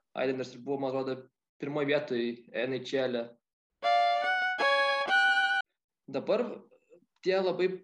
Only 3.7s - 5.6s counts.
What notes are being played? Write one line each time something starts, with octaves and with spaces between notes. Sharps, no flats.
D5 F5
F#5
C#5 G#5
G5 F#6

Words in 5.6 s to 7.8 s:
Dabar tie labai